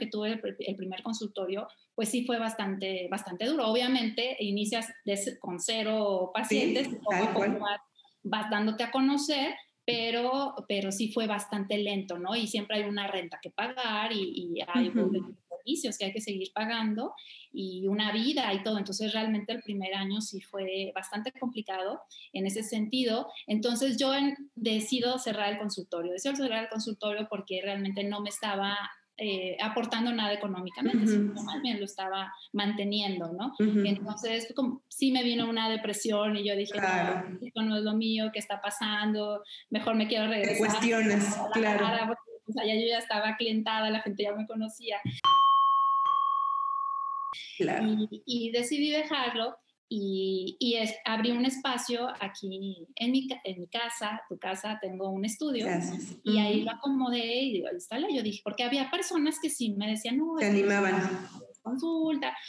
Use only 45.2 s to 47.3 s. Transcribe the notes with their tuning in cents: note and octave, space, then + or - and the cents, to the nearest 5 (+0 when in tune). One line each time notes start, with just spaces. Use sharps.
C#6 -25
C#6 +35